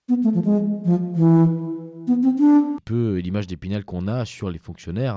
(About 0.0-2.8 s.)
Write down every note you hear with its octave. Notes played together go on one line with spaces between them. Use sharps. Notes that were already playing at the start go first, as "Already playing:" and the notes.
B3
A3
F3
G#3
F3
E3
B3
C4
D4